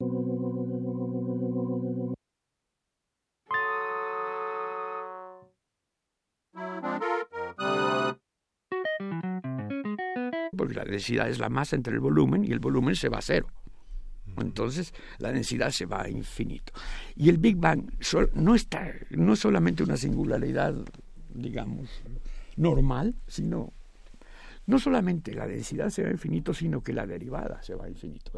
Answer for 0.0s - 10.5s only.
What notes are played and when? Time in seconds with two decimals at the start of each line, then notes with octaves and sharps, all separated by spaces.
0.01 B2 F#3 B3 C4
3.51 F#3 A4 C6 D#6 A6
6.56 F#3 E4
6.82 F3 G#3 C4 D4
7.00 F4 A4 A#4
7.33 F2 A#4
7.59 D2 C3 G3 D#6 F#6
8.72 F#4
8.85 D#5
9.00 G3
9.11 E3
9.23 F#3
9.44 C3
9.59 G#2
9.70 C#4
9.85 G#3
9.99 F#4
10.16 B3
10.33 E4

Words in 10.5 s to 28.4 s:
Porque la densidad es la masa entre el volumen y el volumen se va a cero. Entonces la densidad se va a infinito. Y el Big Bang no, está, no es solamente una singularidad, digamos, normal, sino no solamente la densidad se va a infinito, sino que la derivada se va a infinito.